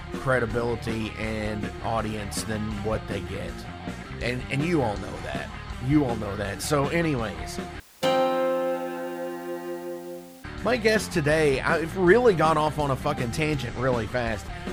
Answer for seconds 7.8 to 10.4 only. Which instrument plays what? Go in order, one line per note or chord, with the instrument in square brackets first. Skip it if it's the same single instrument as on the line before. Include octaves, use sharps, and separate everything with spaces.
[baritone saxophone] F3 [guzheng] C4 D#4 G5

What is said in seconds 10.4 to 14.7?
my guest today, I've really gone off on a fucking tangent really fast,